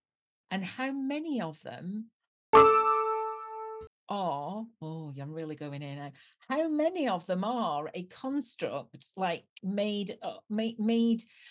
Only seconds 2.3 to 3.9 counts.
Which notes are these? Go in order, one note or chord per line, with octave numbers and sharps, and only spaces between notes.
A4 D6 E6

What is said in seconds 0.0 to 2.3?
And how many of them